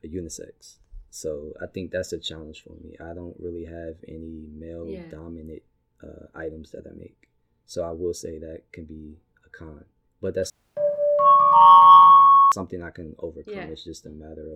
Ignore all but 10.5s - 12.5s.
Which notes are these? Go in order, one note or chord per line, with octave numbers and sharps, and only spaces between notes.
D5
C#6
D6
A#5
C#6
C#6
D6
C#6